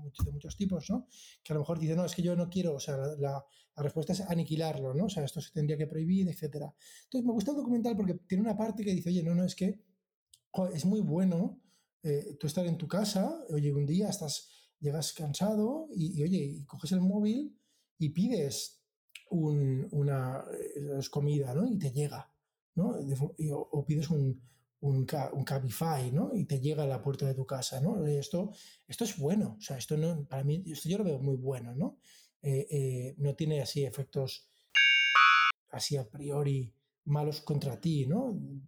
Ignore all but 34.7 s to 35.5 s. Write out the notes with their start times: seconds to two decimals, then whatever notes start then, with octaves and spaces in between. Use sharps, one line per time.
34.75 G6 G#6 C#7 D7 F7
35.15 C#6 D#6 E6 F#6 D7